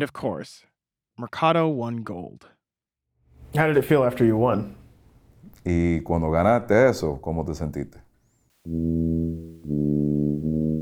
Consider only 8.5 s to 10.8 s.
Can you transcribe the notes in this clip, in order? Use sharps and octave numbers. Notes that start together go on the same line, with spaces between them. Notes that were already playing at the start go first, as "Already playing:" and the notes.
E2
D2
D#2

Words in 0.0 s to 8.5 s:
of course, Mercado won gold. How did it feel after you won? Y cuando ganaste eso, ¿cómo te sentiste?